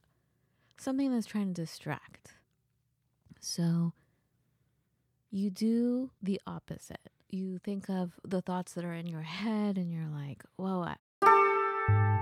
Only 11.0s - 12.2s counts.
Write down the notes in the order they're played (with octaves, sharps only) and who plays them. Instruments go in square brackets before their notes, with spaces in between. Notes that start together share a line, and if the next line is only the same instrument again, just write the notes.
[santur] G4 A4
[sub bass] G#2